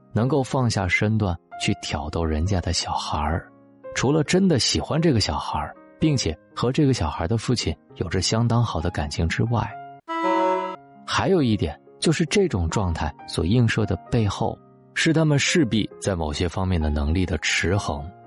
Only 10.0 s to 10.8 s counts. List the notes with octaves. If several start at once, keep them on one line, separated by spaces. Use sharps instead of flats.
E4
F#3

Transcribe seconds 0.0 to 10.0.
能够放下身段去挑逗人家的小孩儿，除了真的喜欢这个小孩儿，并且和这个小孩的父亲有着相当好的感情之外，